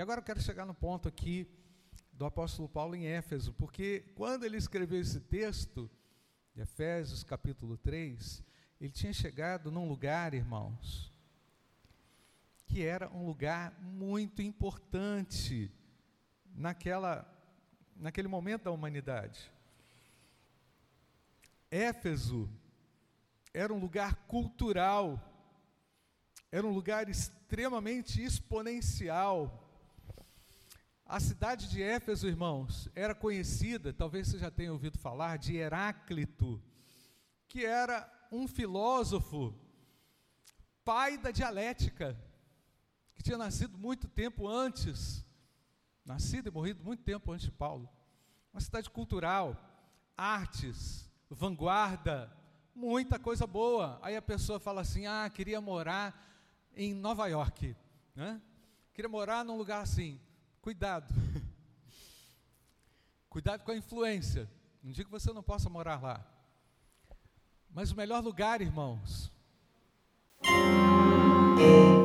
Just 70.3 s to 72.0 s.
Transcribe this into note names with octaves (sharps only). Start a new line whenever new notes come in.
F2 G3 C4 C#4 F4 F5 A#5 C6
F#2 C3 D#3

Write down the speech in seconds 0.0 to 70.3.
agora eu quero chegar no ponto aqui do apóstolo Paulo em Éfeso, porque quando ele escreveu esse texto, de Efésios capítulo 3, ele tinha chegado num lugar, irmãos, que era um lugar muito importante naquela, naquele momento da humanidade. Éfeso era um lugar cultural, era um lugar extremamente exponencial, a cidade de Éfeso, irmãos, era conhecida, talvez você já tenha ouvido falar, de Heráclito, que era um filósofo, pai da dialética, que tinha nascido muito tempo antes, nascido e morrido muito tempo antes de Paulo. Uma cidade cultural, artes, vanguarda, muita coisa boa. Aí a pessoa fala assim: ah, queria morar em Nova York, né? queria morar num lugar assim. Cuidado. Cuidado com a influência. Não digo que você não possa morar lá. Mas o melhor lugar, irmãos,